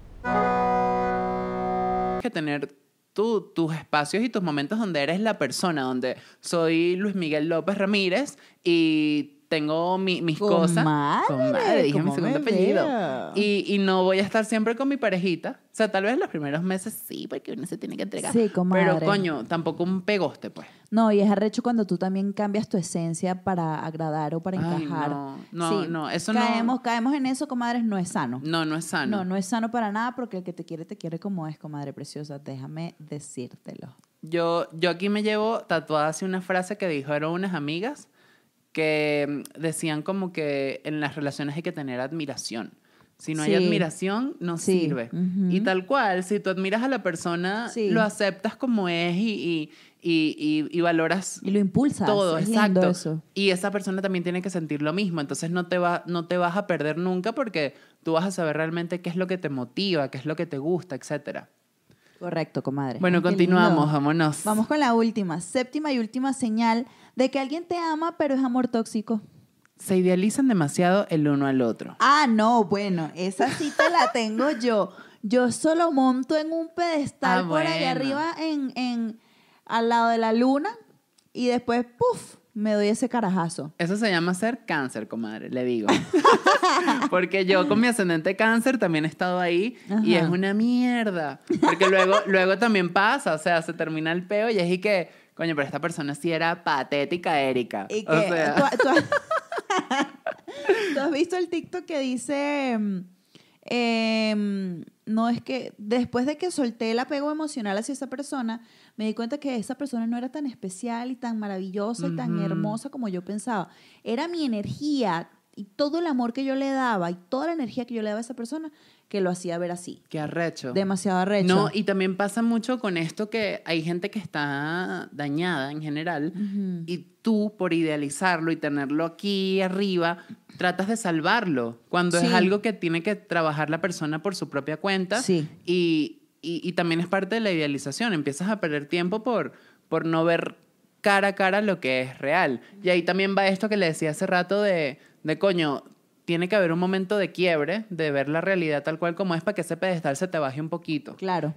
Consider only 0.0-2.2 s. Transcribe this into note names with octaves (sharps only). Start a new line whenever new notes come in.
B2 F#3 B3 B4
G#4
B4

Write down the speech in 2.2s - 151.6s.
que tener tu- tus espacios y tus momentos donde eres la persona, donde soy Luis Miguel López Ramírez y tengo mi- mis cosas. Comadre, Comadre, dije mi ¿cómo segundo apellido. Y, y no voy a estar siempre con mi parejita. O sea, tal vez los primeros meses sí, porque uno se tiene que entregar. Sí, comadre. Pero, coño, tampoco un pegoste, pues. No, y es arrecho cuando tú también cambias tu esencia para agradar o para Ay, encajar. no, no, no, eso no- caemos, Caemos en eso, comadres, no es sano. No, no es sano. No, no es sano para nada porque el que te quiere, te quiere como es, comadre preciosa. Déjame decírtelo. Yo, yo aquí me llevo tatuada así una frase que dijeron unas amigas que mm, decían como que en las relaciones hay que tener admiración. Si no hay Sí. admiración, no Sí, sirve. ujú. Y tal cual, si tú admiras a la persona, Sí. lo aceptas como es y, y, y, y- valoras Y lo impulsas. todo, es exacto. eso. Y esa persona también tiene que sentir lo mismo. Entonces no te, va, no te vas a perder nunca porque tú vas a saber realmente qué es lo que te motiva, qué es lo que te gusta, etcétera. Correcto, comadre. Bueno, continuamos, vámonos. Vamos con la última, séptima y última señal de que alguien te ama, pero es amor tóxico. Se idealizan demasiado el uno al otro. Ah, no, bueno, esa cita la tengo yo. Yo solo monto en un pedestal Ah, por allá bueno. arriba, en, en, al lado de la luna, y después, ¡puf! Me doy ese carajazo. Eso se llama ser cáncer, comadre, le digo. Porque yo con mi ascendente cáncer también he estado ahí y es una mierda. Porque luego, luego también pasa, o sea, se termina el peo y es y que, coño, pero esta persona sí era patética, Erika. Y que, o sea, ¿tú, tú has, tú has visto el TikTok que dice, mm, eh, no es que después de que solté el apego emocional hacia esa persona, me di cuenta que esa persona no era tan especial y tan maravillosa y tan hermosa como yo pensaba. Era mi energía y todo el amor que yo le daba y toda la energía que yo le daba a esa persona que lo hacía ver así. Qué arrecho. Demasiado arrecho. No, y también pasa mucho con esto que hay gente que está dañada en general y tú por idealizarlo y tenerlo aquí arriba tratas de salvarlo cuando Sí. es algo que tiene que trabajar la persona por su propia cuenta Sí. y, y- y también es parte de la idealización empiezas a perder tiempo por, por no ver cara a cara lo que es real y ahí también va esto que le decía hace rato de, de coño tiene que haber un momento de quiebre de ver la realidad tal cual como es para que ese pedestal se te baje un poquito Claro.